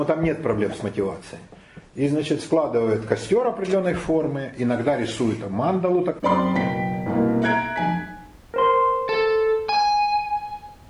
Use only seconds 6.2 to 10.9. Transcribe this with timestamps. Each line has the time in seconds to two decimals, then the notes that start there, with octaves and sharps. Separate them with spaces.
6.22 F#2 C4 D5 B5 C6
6.54 F#1 B2 G5 B6
7.06 C2 B2 A#3
7.42 E5 A#5 F#6 G#6 D7
7.76 F1 G#5 B6
8.54 A#4 C5 C6
9.09 A4
9.69 G#5